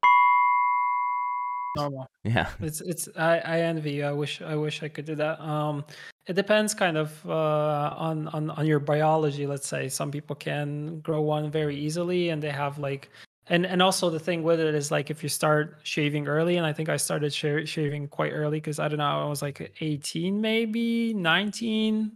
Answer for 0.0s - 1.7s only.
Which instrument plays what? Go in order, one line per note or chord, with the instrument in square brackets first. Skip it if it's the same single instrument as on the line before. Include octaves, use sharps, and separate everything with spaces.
[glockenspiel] B5 C#6 C7